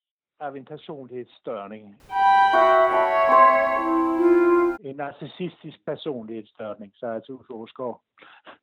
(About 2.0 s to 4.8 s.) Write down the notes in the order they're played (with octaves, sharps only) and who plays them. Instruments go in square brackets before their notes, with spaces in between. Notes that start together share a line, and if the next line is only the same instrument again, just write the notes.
[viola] G5 B5
[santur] F#4 F#5 [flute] E5
[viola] C#5 [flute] E5 [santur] G5 A5 B5
[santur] C4 C5
[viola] E4
[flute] F4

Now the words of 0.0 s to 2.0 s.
af en personlighedsstørning.